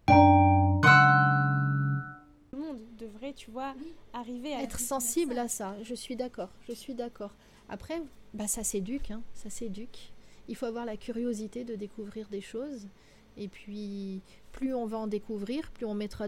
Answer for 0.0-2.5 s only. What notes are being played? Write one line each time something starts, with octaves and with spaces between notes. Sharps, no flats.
F#2 C#4 D4 D5 G5 A#5
C#3 F#3 G#3 F#5 C6 D#6 E6 F#6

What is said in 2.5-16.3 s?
le monde devrait, tu vois, arriver à... Être sensible à ça. Je suis d'accord, je suis d'accord. Après, bah, ça s'éduque, hein, ça s'éduque. Il faut avoir la curiosité de découvrir des choses. Et puis, plus on va en découvrir, plus on mettra